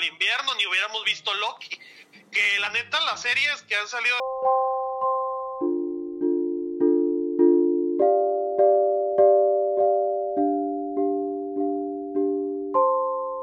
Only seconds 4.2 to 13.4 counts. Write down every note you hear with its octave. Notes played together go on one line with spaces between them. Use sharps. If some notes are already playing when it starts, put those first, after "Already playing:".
Already playing: C5 G5 C6
C5 G5 C6
C5 G5 C6
D4 F4 A4
D4 F4 A4
D4 F4 A4
D4 F4 A4
G4 D5 F5
G4 D5 F5
G4 D5 F5
G4 D5 F5
D4 G4 F5
D4 G4 F5
D4 G4 F5
D4 G4 F5
C5 A5 C6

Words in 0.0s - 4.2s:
Invierno, ni hubiéramos visto Loki que la neta las series que han salido